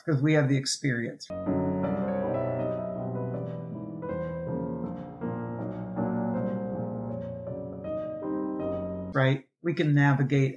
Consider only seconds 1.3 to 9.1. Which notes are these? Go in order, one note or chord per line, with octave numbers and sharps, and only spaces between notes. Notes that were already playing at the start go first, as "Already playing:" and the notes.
Already playing: F#1 D#5
F#2 D3 F#3
C2 D5
C5
C#5
B2 G3 B3 D#4
E5
B1 D#5
E5
B2 G3 C4
B4
A1 D5
G#2 E3
B4
E2 C5
C#3 F3 A#3
A#1
A#2 F3 A#3
B1
A#2 F#3 A#3 D4
C2 C5
A#2 F3 G#3
F2 C#5
C#3 F#3 D5
D5
D#2 D#5
D#3 G3 C4 D#4
F#1 D#5